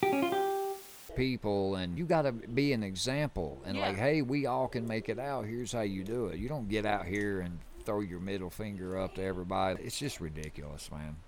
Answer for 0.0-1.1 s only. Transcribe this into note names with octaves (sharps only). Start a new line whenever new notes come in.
G4
C#4
F4
G4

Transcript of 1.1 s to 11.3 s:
people. And you got to be an example. And Yeah. like, hey, we all can make it out. Here's how you do it. You don't get out here and throw your middle finger up to everybody. It's just ridiculous, man.